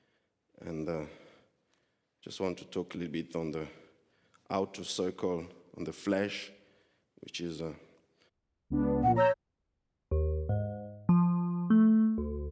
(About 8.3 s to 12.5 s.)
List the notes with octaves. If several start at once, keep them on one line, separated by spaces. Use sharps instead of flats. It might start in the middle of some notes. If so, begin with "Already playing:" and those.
C#2 B3 D4
A#2 F3 F#5
C#5 A#5 E6 G6
D#2
G#2
F3
A3
D2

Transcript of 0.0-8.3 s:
and uh, just want to talk a little bit on the outer circle, on the flesh, which is uh,